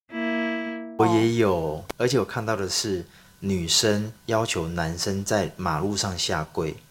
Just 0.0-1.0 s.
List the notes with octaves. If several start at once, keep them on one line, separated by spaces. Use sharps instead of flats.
A#3 E4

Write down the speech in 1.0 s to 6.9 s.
我也有，而且我看到的是。是女生要求男生在马路上下跪